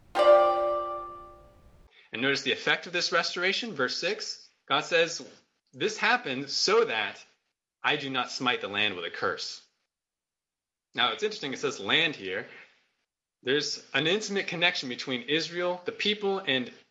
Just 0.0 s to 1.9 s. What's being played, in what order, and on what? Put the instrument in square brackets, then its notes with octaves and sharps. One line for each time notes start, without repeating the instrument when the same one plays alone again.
[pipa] F4 G4 C5 D5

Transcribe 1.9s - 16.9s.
And notice the effect of this restoration, verse 6. God says, This happened so that I do not smite the land with a curse. Now, it's interesting, it says land here. There's an intimate connection between Israel, the people, and